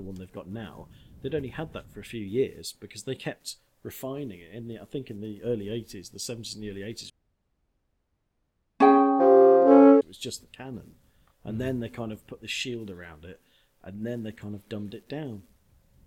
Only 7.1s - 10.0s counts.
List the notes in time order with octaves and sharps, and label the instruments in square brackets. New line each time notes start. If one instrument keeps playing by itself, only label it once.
[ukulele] C#4 G#4 G5
[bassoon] F3 [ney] G4
[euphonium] C#4 [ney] A4